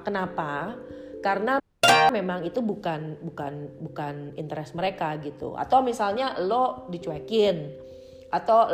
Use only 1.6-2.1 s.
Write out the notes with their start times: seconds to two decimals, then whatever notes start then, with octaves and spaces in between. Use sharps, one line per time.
1.83 F5
1.88 D#3 A#3 G5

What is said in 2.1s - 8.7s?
memang itu bukan bukan bukan interest mereka gitu. Atau misalnya lo dicuekin, atau